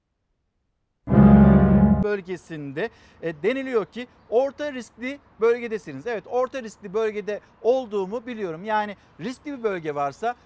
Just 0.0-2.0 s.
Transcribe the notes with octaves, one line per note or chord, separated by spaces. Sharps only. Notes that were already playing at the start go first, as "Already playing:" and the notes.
C#2 F#2 F3 G3 G#3